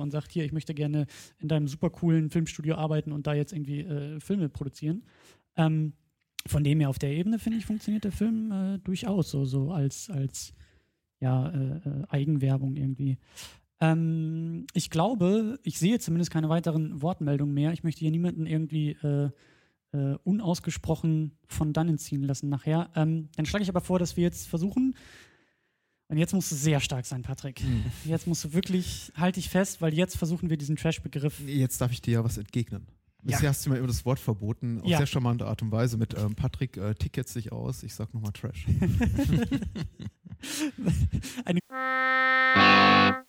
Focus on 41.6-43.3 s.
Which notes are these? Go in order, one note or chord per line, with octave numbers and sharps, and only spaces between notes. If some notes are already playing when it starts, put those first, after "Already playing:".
C4
G2 B3 C#6